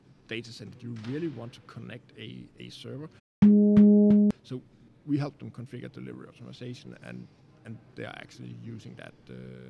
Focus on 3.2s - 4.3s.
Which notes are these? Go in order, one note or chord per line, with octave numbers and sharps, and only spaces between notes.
G#3
G#3
G#3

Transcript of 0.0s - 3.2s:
data center? Do you really want to connect a, a server?